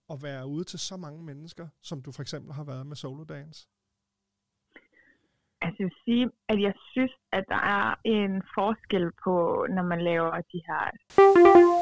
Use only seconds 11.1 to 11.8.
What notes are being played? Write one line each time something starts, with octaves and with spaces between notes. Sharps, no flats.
G4
F4
G4
F4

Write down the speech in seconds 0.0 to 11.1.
at være ude til så mange mennesker, som du for eksempel har været med solo dance? Altså jeg vil sige, at jeg synes, at der er en forskel på, når man laver de her